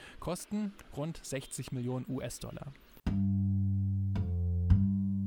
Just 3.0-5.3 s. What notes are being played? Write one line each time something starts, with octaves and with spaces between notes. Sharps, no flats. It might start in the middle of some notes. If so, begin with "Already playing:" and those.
G2
F2
G2